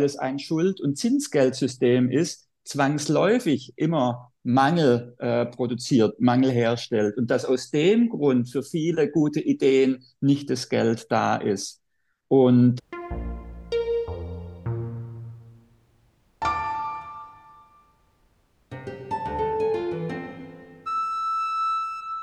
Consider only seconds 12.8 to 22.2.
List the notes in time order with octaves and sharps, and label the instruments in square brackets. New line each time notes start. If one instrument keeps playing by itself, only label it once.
[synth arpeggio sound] F4
A#1
A#4
F2
A#2
[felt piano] A5 D6
[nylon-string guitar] C3
G4
A5
D2
A4
G#5
F4
E3
C4
[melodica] E6